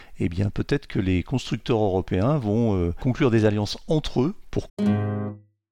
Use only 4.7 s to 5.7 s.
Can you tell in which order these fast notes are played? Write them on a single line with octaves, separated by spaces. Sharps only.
G#3 C3 G#2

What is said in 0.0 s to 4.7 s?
eh bien peut-être que les constructeurs européens vont euh, conclure des alliances entre eux pour